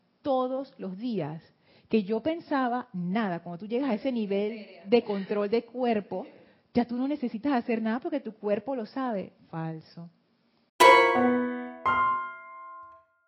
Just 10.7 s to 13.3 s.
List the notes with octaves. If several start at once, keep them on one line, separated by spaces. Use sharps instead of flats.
E4 F4 A#4 C5 B5 C#6
B3
C6 F6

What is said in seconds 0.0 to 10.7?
todos los días que yo pensaba, nada, cuando tú llegas a ese nivel de control de cuerpo, Ya tú no necesitas hacer nada porque tu cuerpo lo sabe. Falso.